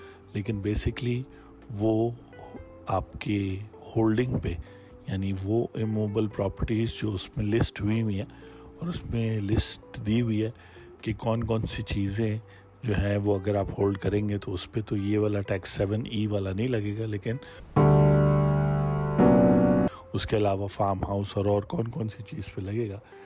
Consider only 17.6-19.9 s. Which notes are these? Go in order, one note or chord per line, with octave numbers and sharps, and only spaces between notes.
D2 D3 G3
C2 A#2 F#3 B3 D4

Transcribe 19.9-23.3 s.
اس کے علاوہ فارم ہاؤس اور اور کون کون سی چیز پہ لگے گا۔